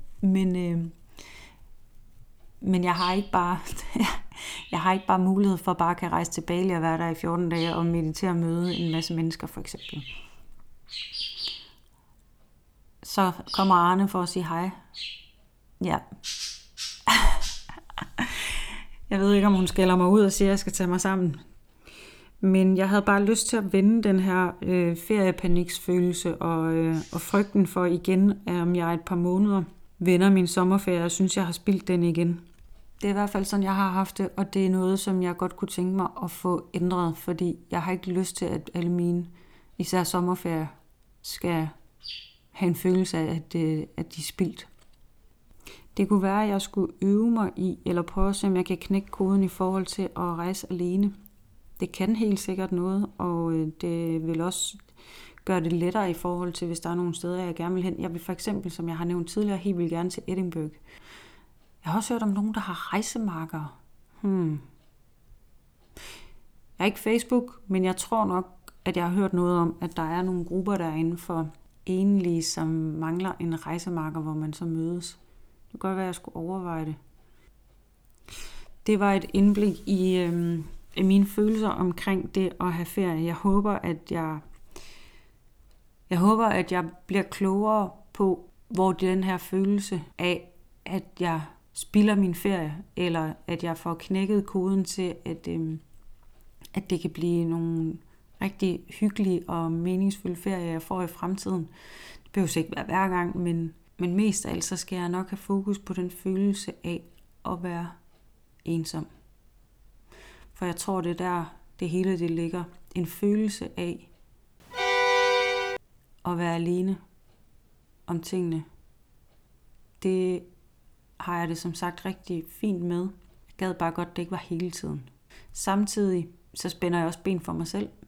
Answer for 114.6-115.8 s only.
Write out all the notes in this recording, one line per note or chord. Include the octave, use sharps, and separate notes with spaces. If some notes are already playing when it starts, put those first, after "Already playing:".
G4 B4 F#5